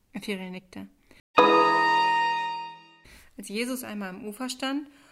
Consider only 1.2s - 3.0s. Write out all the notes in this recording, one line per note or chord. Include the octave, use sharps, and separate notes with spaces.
E3 G#3 B4 A#5 D#6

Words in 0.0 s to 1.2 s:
Ephiriel nickte.